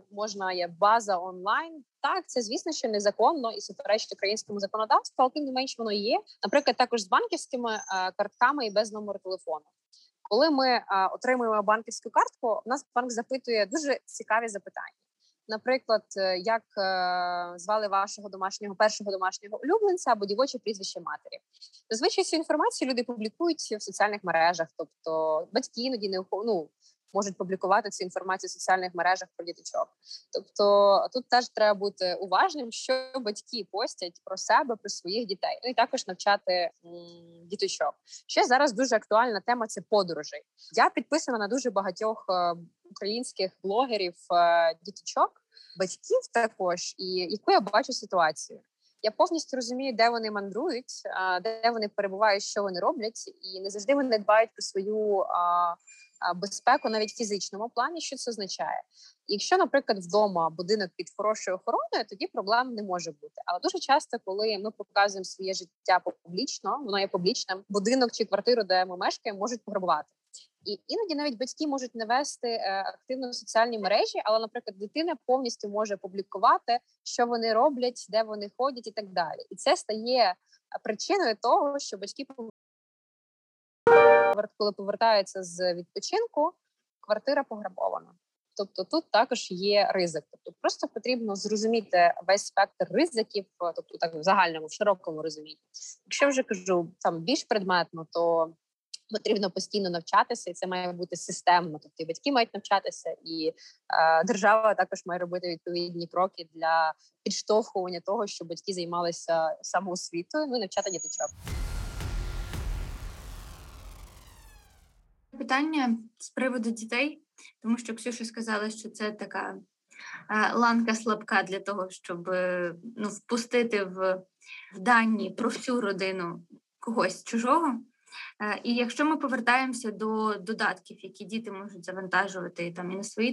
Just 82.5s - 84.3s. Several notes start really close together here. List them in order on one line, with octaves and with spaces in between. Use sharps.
A#4 G5 D5